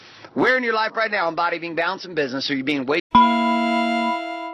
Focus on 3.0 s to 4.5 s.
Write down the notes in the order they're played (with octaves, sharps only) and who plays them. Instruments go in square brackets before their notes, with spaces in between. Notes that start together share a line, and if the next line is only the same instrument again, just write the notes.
[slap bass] A#3 [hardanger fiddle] E4 F5 [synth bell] B5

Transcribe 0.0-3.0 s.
Where in your life right now, embody being balanced in business, are you being way